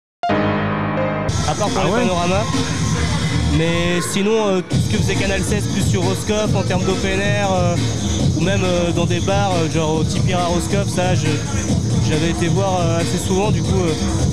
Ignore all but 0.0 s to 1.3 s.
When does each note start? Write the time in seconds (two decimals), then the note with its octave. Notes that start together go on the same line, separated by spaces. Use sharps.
0.23 F5
0.29 G#1 G2 D#3 G#3 D#5
0.97 C5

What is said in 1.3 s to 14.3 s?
à part pour Ah les ouais panoramas. Mais sinon, euh, tout ce que faisait Canal 16 plus sur Roscoff en termes d'open air, euh, ou même euh, dans des bars, euh, genre au Tipir à Roscoff, ça, je- j'avais été voir euh, assez souvent, du coup, euh,